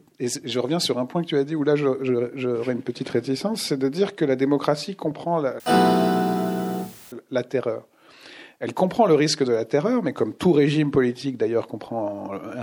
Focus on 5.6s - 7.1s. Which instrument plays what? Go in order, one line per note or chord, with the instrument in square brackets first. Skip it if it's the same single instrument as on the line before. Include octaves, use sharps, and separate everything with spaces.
[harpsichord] B1 C3 E3 A3 B3